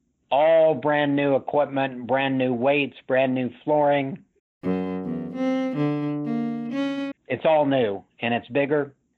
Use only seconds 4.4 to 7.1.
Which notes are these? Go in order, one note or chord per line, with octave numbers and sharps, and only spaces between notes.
F#2
E2
C4
D3
A#3
C#4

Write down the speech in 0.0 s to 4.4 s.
All brand new equipment, brand new weights, brand new flooring.